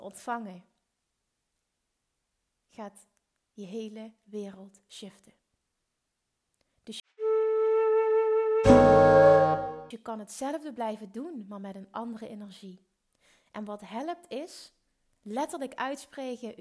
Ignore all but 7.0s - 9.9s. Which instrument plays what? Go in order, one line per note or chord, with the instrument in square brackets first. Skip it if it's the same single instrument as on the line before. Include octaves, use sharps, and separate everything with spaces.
[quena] A4
[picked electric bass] G1 B3 [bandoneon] D#3 [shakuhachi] C#5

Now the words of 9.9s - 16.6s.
je kan hetzelfde blijven doen, maar met een andere energie. En wat helpt is letterlijk uitspreken,